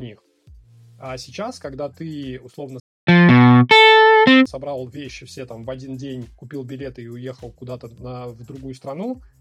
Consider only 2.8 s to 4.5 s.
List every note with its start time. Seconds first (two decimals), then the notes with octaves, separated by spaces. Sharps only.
3.08 F3
3.29 B2
3.71 A4
4.27 C4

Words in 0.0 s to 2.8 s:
них. А сейчас, когда ты условно